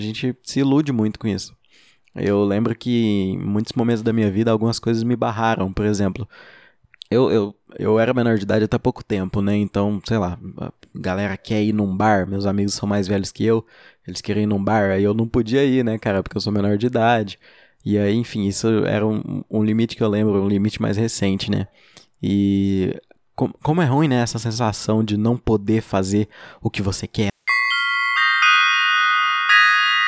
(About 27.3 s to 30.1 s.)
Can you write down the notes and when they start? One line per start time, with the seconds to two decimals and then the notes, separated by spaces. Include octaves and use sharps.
27.48 C#6 B6 C7
27.71 F6 G7
28.16 D#6 G6 A#6
28.42 D#6 F#6 C7 D#7
29.49 D#6 G#6 A#6 B6 D#7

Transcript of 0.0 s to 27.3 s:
gente se ilude muito com isso. Eu lembro que em muitos momentos da minha vida algumas coisas me barraram, por exemplo. Eu, eu, eu era menor de idade até pouco tempo, né? Então, sei lá, a galera quer ir num bar, meus amigos são mais velhos que eu, eles querem ir num bar, aí eu não podia ir, né, cara, porque eu sou menor de idade. E aí, enfim, isso era um, um limite que eu lembro, um limite mais recente, né? E como é ruim, né? Essa sensação de não poder fazer o que você quer,